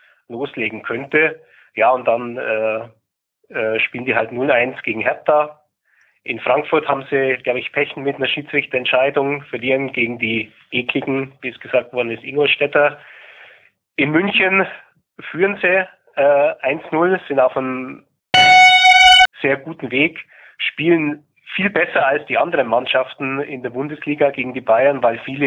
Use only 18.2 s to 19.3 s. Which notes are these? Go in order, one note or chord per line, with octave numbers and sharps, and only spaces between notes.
F#5